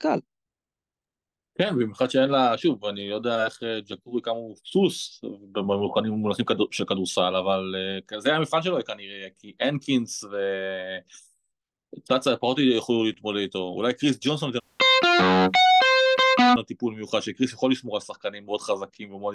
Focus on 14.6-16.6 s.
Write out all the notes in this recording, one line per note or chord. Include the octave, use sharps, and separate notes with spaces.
C5
F4
F#2
F#5
C5
C5
B3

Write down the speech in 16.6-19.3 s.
לו טיפול מיוחד, שקריס יכול לשמור על שחקנים מאוד חזקים ומאוד